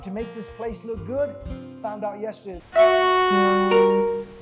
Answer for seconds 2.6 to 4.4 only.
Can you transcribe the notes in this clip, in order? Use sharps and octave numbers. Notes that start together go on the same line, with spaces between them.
F#4 E5 C#6
G3
A#4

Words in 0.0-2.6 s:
to make this place look good. Found out yesterday